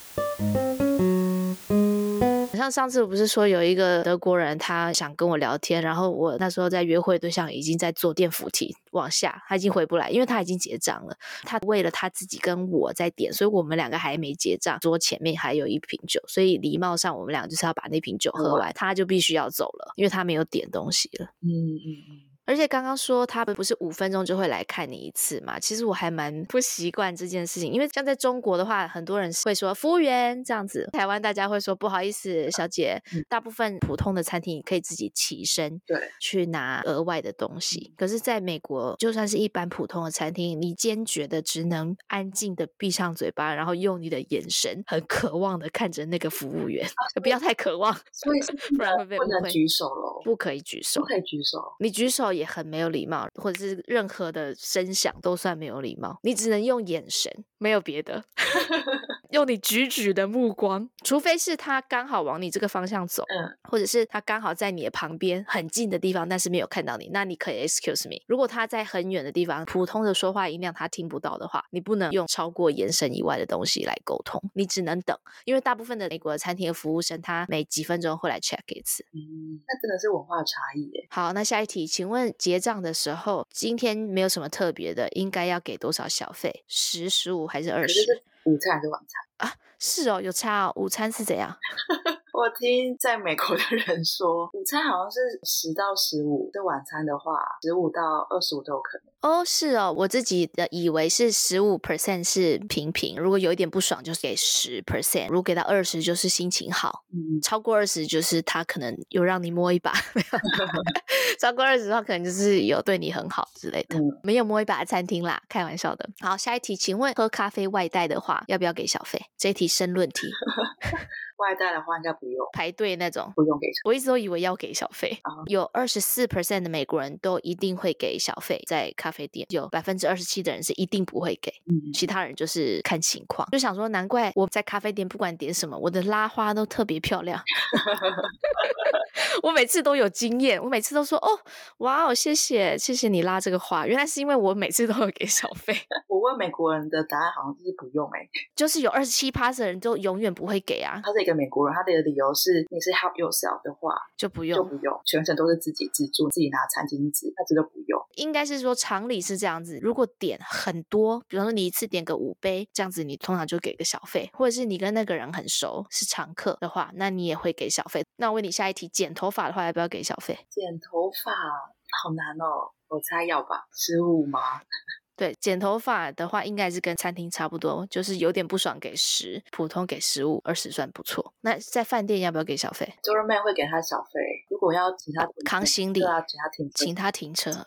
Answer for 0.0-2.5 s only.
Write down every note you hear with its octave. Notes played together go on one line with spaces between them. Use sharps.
D5
G#2
C4
C#4
F#3
G#3
B3